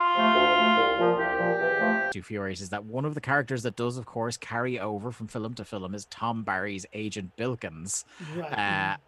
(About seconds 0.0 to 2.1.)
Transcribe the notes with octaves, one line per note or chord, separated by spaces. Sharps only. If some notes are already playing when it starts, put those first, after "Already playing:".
Already playing: F4
C3 F3 A3
D2
C3 F3 A3
C2
A#2 F3
C2 G4
A#2 F3
E2
C3 F3 A3